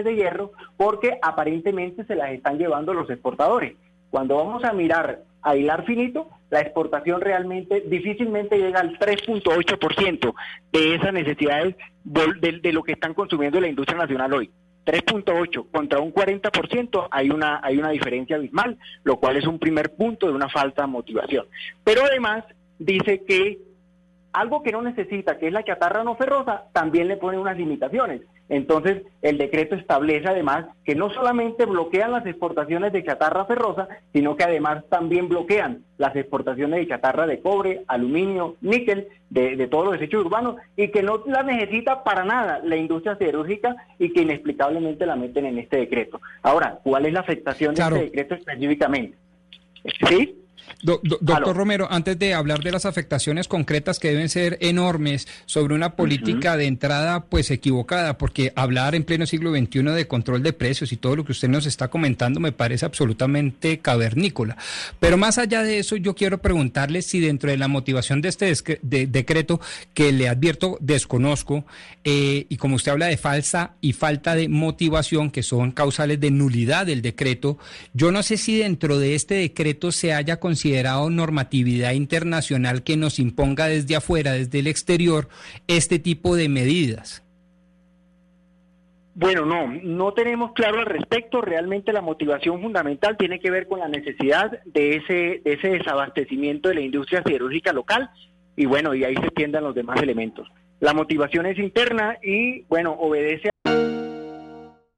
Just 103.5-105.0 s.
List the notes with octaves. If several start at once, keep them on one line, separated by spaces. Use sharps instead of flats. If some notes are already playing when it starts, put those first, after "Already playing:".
D#2 D#3 A#3 F#5 F6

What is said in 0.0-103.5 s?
de hierro porque aparentemente se las están llevando los exportadores. Cuando vamos a mirar a hilar finito, la exportación realmente difícilmente llega al 3.8% de esas necesidades de, lo que están consumiendo la industria nacional hoy. 3.8 contra un 40% hay una hay una diferencia abismal, lo cual es un primer punto de una falta de motivación. Pero además dice que algo que no necesita, que es la chatarra no ferrosa, también le pone unas limitaciones. Entonces, el decreto establece además que no solamente bloquean las exportaciones de chatarra ferrosa, sino que además también bloquean las exportaciones de chatarra de cobre, aluminio, níquel, de, todos los desechos urbanos, y que no la necesita para nada la industria siderúrgica y que inexplicablemente la meten en este decreto. Ahora, ¿cuál es la afectación de este decreto específicamente? ¿Sí? Doctor Romero, antes de hablar de las afectaciones concretas que deben ser enormes sobre una política de entrada pues equivocada, porque hablar en pleno siglo XXI de control de precios y todo lo que usted nos está comentando me parece absolutamente cavernícola. Pero más allá de eso, yo quiero preguntarle si dentro de la motivación de este decreto, que le advierto desconozco, eh, y como usted habla de falsa y falta de motivación, que son causales de nulidad del decreto, yo no sé si dentro de este decreto se haya considerado normatividad internacional que nos imponga desde afuera, desde el exterior, este tipo de medidas? Bueno, no, no tenemos claro al respecto. Realmente la motivación fundamental tiene que ver con la necesidad de ese, de ese desabastecimiento de la industria siderúrgica local y bueno, y ahí se tiendan los demás elementos. La motivación es interna y, bueno, obedece